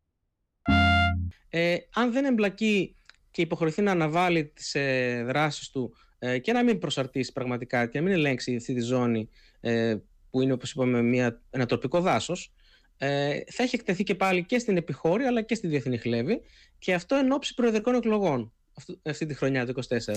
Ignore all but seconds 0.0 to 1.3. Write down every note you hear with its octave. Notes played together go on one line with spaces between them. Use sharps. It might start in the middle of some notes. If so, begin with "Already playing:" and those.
F2 G#3 C#4 F5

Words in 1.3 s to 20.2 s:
ε, αν δεν εμπλακεί και υποχρεωθεί να αναβάλει τις ε, δράσεις του ε, και να μην προσαρτήσει πραγματικά και να μην ελέγξει αυτή τη ζώνη ε, που είναι όπως είπαμε μια, ένα τοπικό δάσος ε, θα έχει εκτεθεί και πάλι και στην επιχώρια αλλά και στη διεθνή χλέβη και αυτό εν ώψη προεδρικών εκλογών αυτή, αυτή τη χρονιά του 24.